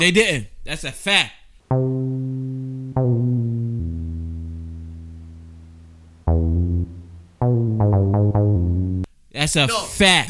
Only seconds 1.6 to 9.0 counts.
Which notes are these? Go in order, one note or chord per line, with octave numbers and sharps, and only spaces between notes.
C3
C3
B2
A#2
B2
A#2
E2
E2
F2
B2
A#2
A2
G#2
G2
G#2
G#2
F2
F#2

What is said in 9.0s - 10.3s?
That's a No, fact.